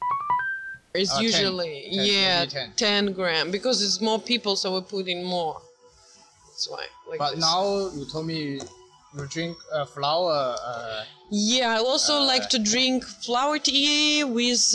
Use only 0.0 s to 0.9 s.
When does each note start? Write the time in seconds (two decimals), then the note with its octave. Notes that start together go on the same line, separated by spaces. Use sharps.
0.02 B5
0.11 C#6
0.21 D6
0.30 B5
0.39 G6